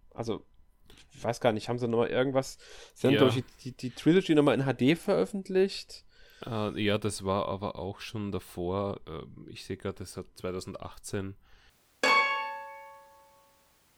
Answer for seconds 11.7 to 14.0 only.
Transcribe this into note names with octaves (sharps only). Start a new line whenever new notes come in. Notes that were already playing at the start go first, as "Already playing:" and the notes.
C#5 A5 C#6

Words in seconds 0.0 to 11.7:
Also, ich weiß gar nicht, haben sie nochmal irgendwas, sie haben ja. die, die, die Trilogy nochmal in HD veröffentlicht. Äh, ja, das war aber auch schon davor. Äh, ich sehe gerade, das hat 2018